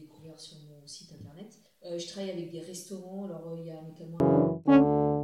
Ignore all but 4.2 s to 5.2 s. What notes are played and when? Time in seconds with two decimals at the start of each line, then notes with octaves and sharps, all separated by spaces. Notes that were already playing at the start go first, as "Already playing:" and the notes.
Already playing: F#2 C#3 E3
4.31 D4
4.67 D2 D3 C#4